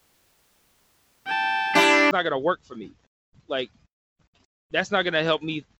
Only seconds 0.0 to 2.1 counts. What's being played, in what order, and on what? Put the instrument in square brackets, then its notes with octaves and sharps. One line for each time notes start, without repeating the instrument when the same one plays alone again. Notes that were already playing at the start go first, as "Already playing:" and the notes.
[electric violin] G5 A5
[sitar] G3 E4 G4 [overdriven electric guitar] D4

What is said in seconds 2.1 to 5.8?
not gonna work for me. Like that's not gonna help me.